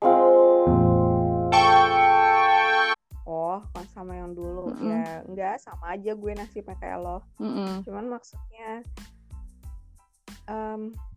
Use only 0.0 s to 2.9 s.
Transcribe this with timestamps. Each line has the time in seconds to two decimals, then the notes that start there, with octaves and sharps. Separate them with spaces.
0.02 G#3 C4 F4
0.67 A1 E2
1.52 A4 G5 C#6